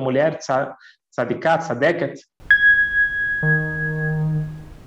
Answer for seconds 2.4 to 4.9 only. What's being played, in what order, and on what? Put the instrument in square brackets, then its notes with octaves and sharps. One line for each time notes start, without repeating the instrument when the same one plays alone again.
[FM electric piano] G#6
[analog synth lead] D#3